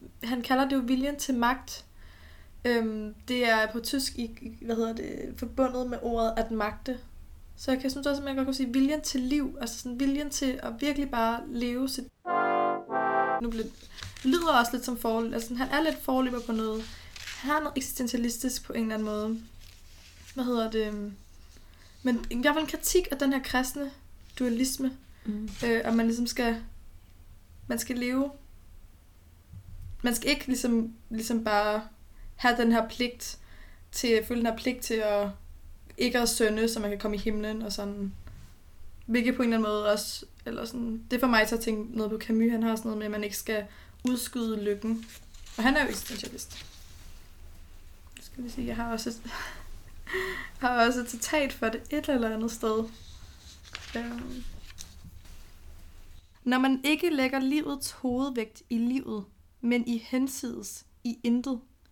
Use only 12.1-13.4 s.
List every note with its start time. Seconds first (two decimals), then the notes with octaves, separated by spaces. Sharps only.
12.25 D3 G3 B3 F4
12.87 C3 E3 A3 C4 G4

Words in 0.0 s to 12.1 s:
han kalder det jo viljen til magt. Øhm, det er på tysk i, i- hvad hedder det, forbundet med ordet at magte. Så jeg kan synes også, at man godt kunne sige viljen til liv. Altså sådan viljen til at virkelig bare leve sit...